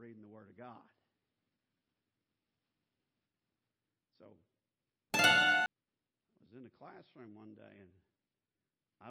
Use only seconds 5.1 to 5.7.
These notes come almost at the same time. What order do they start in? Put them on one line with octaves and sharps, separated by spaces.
A5 F5 F#5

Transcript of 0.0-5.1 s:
reading the Word of God. So